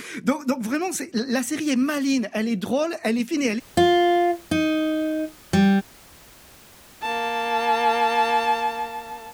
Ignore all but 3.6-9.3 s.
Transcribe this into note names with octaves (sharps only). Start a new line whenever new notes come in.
F4
D#4
G3
A#3 A5